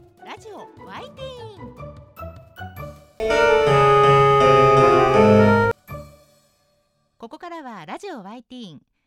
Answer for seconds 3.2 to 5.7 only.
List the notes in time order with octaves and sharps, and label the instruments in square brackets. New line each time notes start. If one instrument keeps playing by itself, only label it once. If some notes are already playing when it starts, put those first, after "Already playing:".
Already playing: [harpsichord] A3
[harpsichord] D4 [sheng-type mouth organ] A#4
[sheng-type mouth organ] A4
[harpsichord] C#3 [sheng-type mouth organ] G#4
[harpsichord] C#3
C3
[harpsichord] C3 [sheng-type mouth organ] F4
[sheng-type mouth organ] F#4
G4
G#4
[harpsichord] G#2 [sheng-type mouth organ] A4
[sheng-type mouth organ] A#4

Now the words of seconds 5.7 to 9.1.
ここからはラジオワイティーン。